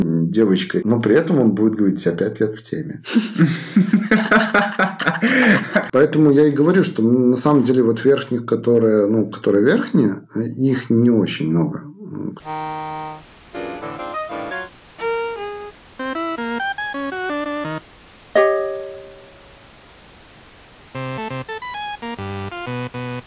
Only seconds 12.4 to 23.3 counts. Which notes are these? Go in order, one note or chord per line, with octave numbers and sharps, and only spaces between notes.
D#3
F#2 A#2 E3 D4 F4 G#4
A2 D3 E3
G#2 C4 D4 F4 F5
D#5
A2 D#3 E3 G3 D4 F5
F#3 F4 F#4 C#5 F5
A#4
G#4
C4
E4
A#3
G5
G#5
C#4
F#4
D4
D4
D#3
G4 C#5 D#5
C3
A3
C3
A4
B5
G#5
A#3
G2
F4
B2
B2